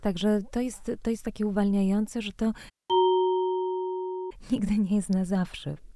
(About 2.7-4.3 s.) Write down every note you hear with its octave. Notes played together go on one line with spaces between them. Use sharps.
F#4 A#5 G7